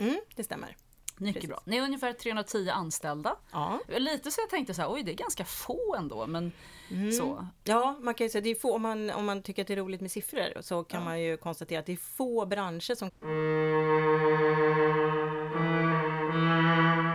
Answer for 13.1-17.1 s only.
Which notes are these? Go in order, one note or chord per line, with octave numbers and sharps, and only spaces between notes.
D#3
E3
D#3
E3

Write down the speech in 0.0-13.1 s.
mm, det stämmer. Mycket Precis. bra. Ni är ungefär 310 anställda. Ja. Lite så jag tänkte så här, oj det är ganska få ändå, men så. Ja, man kan ju säga det är få, om man, om man tycker att det är roligt med siffror så kan man ju konstatera att det är få branscher som